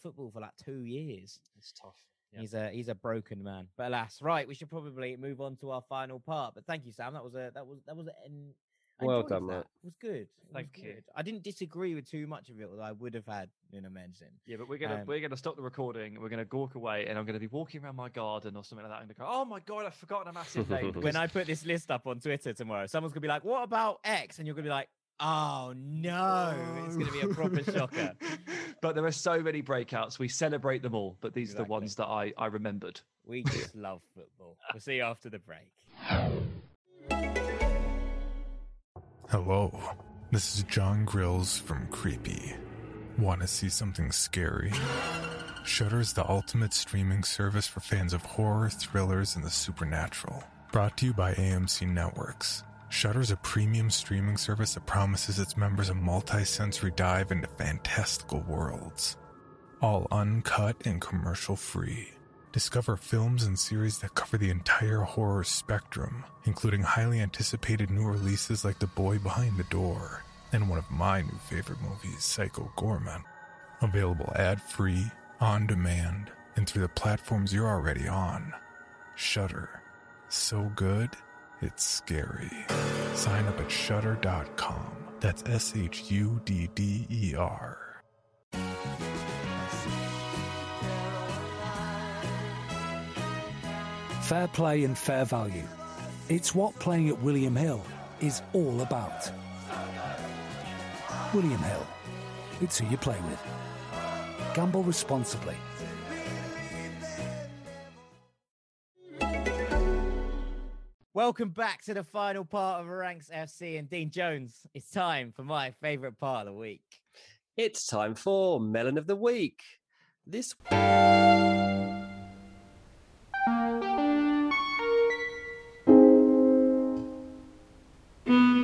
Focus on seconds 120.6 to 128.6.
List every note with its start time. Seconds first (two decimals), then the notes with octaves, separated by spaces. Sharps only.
120.71 G2 E4 G4 A4 F5
123.34 G5
123.47 A#3
123.82 G4
123.98 D4
124.51 C#6
124.79 A#4
125.10 B6
125.87 C4 D#4 G#4 C5
128.28 B3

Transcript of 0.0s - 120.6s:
football for like two years. It's tough. Yeah. He's a he's a broken man. But alas, right, we should probably move on to our final part. But thank you, Sam. That was a that was that was an well done, that. It was good. It Thank was you. Good. I didn't disagree with too much of it, although I would have had you know mention. Yeah, but we're gonna um, we're gonna stop the recording. We're gonna walk away, and I'm gonna be walking around my garden or something like that, and go, "Oh my god, I've forgotten a massive name." when I put this list up on Twitter tomorrow, someone's gonna be like, "What about X?" And you're gonna be like, "Oh no, oh. it's gonna be a proper shocker." but there are so many breakouts. We celebrate them all, but these exactly. are the ones that I I remembered. We just love football. We'll see you after the break. Hello, this is John Grills from Creepy. Want to see something scary? Shudder is the ultimate streaming service for fans of horror, thrillers, and the supernatural. Brought to you by AMC Networks. Shudder is a premium streaming service that promises its members a multi-sensory dive into fantastical worlds. All uncut and commercial free. Discover films and series that cover the entire horror spectrum, including highly anticipated new releases like The Boy Behind the Door and one of my new favorite movies, Psycho Goreman. Available ad-free, on demand, and through the platforms you're already on. Shudder. So good, it's scary. Sign up at shudder.com. That's S H U D D E R. Fair play and fair value. It's what playing at William Hill is all about. William Hill. It's who you play with. Gamble responsibly. Welcome back to the final part of Ranks FC and Dean Jones. It's time for my favourite part of the week. It's time for Melon of the Week. This